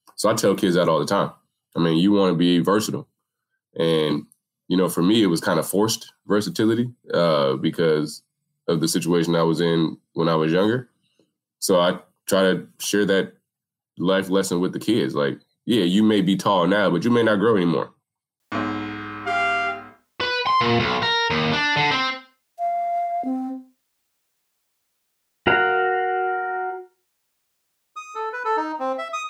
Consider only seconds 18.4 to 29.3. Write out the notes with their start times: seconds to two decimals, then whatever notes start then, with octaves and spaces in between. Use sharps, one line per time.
18.52 B1 G#2
19.26 G4 F5
20.21 B4
20.47 C6
20.61 A#2
20.80 B1
21.03 A#4
21.30 D#2
21.53 D4
21.77 D3
21.91 C4
22.59 F5
23.25 C4
25.47 F#4 A#4 F5 F#5
27.96 D#6
28.15 A4
28.33 B4
28.45 A4
28.57 D#4
28.79 C4
28.98 E5
29.13 D#6